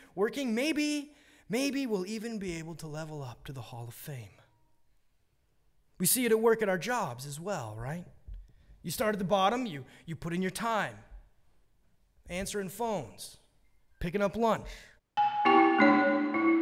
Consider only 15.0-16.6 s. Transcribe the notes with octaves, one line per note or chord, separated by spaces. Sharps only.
G#5
B3 E4 G4 G5 C#6
A3 D4 C#5
E4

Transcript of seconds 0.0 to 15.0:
working, maybe, maybe we'll even be able to level up to the Hall of Fame. We see it at work at our jobs as well, right? You start at the bottom, you, you put in your time, answering phones, picking up lunch,